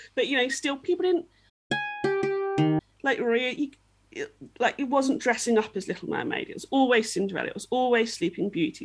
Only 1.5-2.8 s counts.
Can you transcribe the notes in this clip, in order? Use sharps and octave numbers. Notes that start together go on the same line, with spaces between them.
G#5
G4
G4
D#3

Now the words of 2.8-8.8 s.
like really. Like it wasn't dressing up as Little Mermaid. It was always Cinderella. It was always Sleeping Beauty.